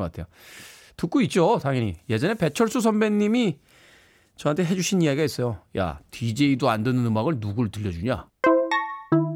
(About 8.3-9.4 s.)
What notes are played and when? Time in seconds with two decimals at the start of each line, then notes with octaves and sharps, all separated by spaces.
8.44 E4 C5
8.71 A5 C#6 A#6
9.12 D#3 E4